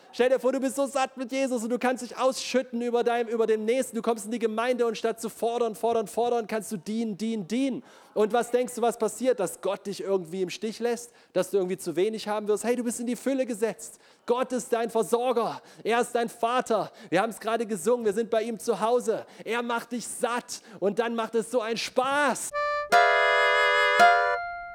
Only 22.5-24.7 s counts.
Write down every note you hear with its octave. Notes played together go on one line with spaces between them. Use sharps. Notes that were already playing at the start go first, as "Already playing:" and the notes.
D5
G#4 B4 D5 E5 F5
F5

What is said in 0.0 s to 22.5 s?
Stell dir vor, du bist so satt mit Jesus und du kannst dich ausschütten über, deinem, über dem Nächsten. Du kommst in die Gemeinde und statt zu fordern, fordern, fordern, kannst du dienen, dienen, dienen. Und was denkst du, was passiert? Dass Gott dich irgendwie im Stich lässt? Dass du irgendwie zu wenig haben wirst? Hey, du bist in die Fülle gesetzt. Gott ist dein Versorger. Er ist dein Vater. Wir haben es gerade gesungen. Wir sind bei ihm zu Hause. Er macht dich satt. Und dann macht es so einen Spaß.